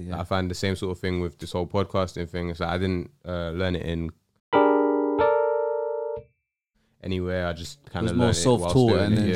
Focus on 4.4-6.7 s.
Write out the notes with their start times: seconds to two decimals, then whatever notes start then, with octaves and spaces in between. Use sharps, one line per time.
4.53 D4 G4 G#4 A#4 B5
5.19 A4 A#4 D5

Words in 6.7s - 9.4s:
anywhere. I just kind of more learned self it taught and then yeah.